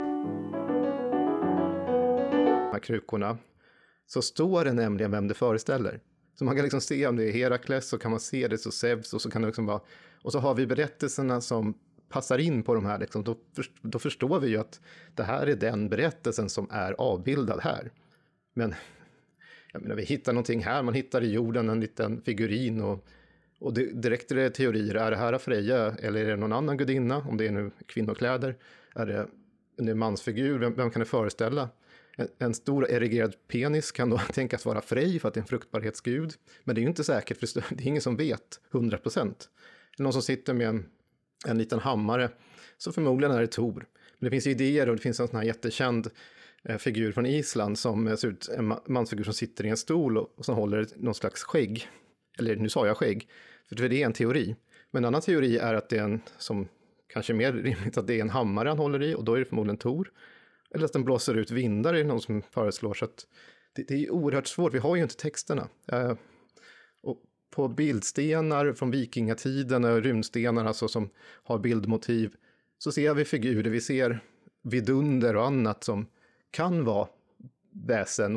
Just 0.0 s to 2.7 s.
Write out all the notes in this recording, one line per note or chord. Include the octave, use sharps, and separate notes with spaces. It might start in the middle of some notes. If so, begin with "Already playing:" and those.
Already playing: D4 F#4
G#2 E3
C#4 E4
B3 D4
C#4
B3
D4 F#4
E4 G#4
F#2 E3 D4 F#4
C#4 E4
C#4
B3
B3
C#4
B3 D4
F#4 A4